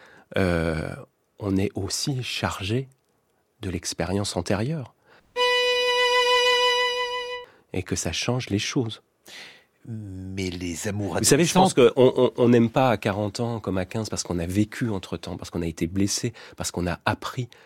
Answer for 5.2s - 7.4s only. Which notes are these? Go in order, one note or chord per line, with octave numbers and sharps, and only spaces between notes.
B4 B5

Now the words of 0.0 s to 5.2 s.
euh, on est aussi chargé de l'expérience antérieure